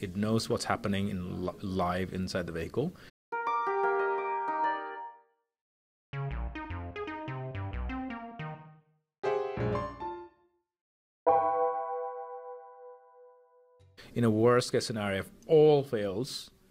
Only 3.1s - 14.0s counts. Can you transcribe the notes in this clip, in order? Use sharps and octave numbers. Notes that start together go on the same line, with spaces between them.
A#4
D6
G4
A#3
D#5
D6
D#4
D5
C#3
A#1
D#4
F2
G#4
D#4
C3
G2
B1
C4
A#3
D#3
G4 G#4 C5 E5 F#5
A#1 F#2 G#3
D5 C6
F4 A5
B4 E5 G5 C#6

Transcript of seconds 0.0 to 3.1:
It knows what's happening in li- live inside the vehicle.